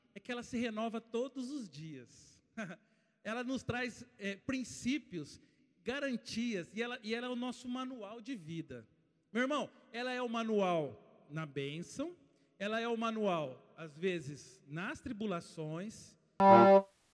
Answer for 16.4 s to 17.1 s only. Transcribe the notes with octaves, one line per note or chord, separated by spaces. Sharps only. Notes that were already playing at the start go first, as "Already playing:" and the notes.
Already playing: G3
A#2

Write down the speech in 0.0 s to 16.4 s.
é que ela se renova todos os dias. ela nos traz é, princípios, garantias, e ela, e ela é o nosso manual de vida. Meu irmão, ela é o manual na bênção, ela é o manual, às vezes, nas tribulações,